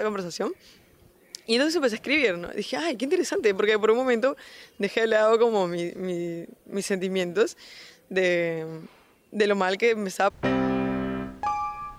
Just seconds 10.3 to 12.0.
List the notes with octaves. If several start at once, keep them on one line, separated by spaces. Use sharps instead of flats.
C2 G3 C4 D5 A#6
G#5 D6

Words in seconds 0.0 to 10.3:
conversación y entonces empecé a escribir, ¿no? Dije, ay, qué interesante, porque por un momento dejé de lado como mi, mis sentimientos de, de lo mal que me estaba